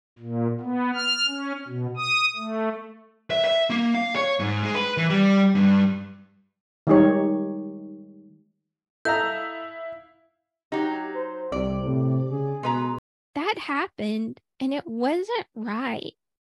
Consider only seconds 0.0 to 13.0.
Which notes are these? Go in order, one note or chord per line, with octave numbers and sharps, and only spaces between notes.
A#2
B3
F6
C#4
B2
D#6
A3
E5
E5
A#3
F5
C#5
G#2
G#3
B4
E3
G3
G2
D#3 G3 G#3 D#4 G4 C#5
E4 A4 D#5 F5 A#5 E6 G6
F#3 D#4 G4
C5
C2 C3 D5
A2 C3
C#3 G#4
B2 G#3 B4 A#5